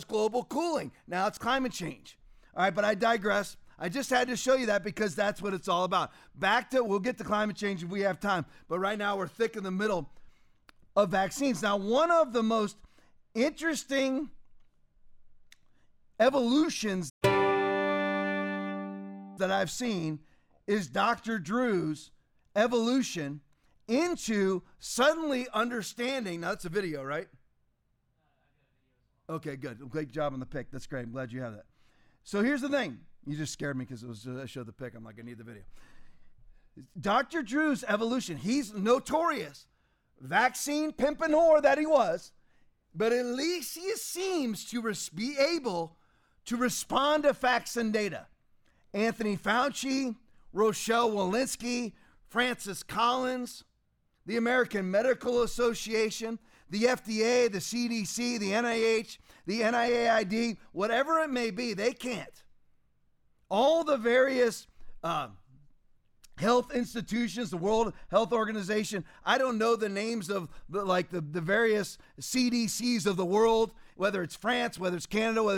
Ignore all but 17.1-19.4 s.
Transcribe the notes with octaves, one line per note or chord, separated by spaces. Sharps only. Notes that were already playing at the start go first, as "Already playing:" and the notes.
G3 D4